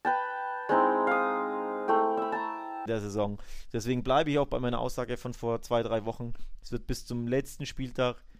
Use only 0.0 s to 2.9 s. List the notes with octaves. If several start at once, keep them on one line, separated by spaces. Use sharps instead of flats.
B4 G5 A5
G#3 C4 D#4 E4
F5 D#6
A3 E4 G5
E5 B5
A5 A#5